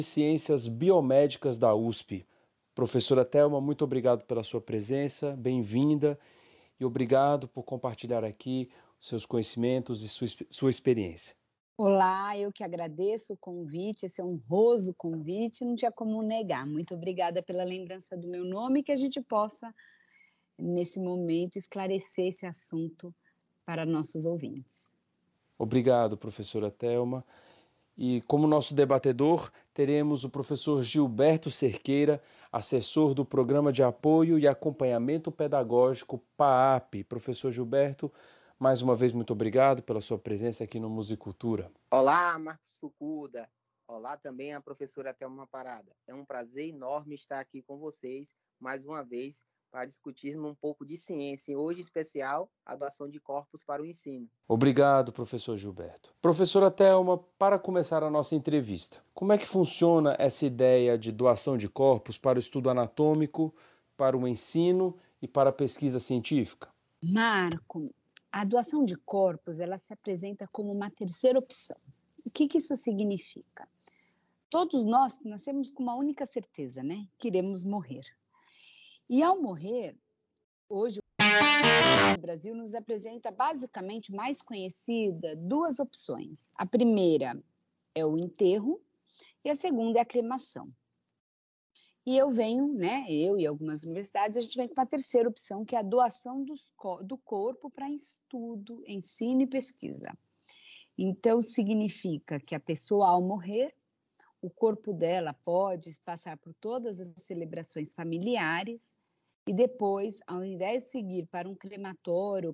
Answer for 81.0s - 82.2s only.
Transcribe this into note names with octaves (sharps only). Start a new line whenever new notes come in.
G#3
D4
D#3 A#3
C2 E4
G2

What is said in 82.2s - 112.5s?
o Brasil nos apresenta basicamente mais conhecida duas opções. A primeira é o enterro e a segunda é a cremação. E eu venho, né, eu e algumas universidades, a gente vem com uma terceira opção, que é a doação dos, do corpo para estudo, ensino e pesquisa. Então, significa que a pessoa, ao morrer, o corpo dela pode passar por todas as celebrações familiares e depois, ao invés de seguir para um crematório,